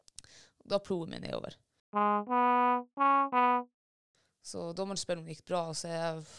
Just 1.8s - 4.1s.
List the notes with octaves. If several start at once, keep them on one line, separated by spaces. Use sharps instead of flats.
G#3
B3
C#4
B3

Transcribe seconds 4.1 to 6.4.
Så dommeren spør om det gikk bra, og så er jeg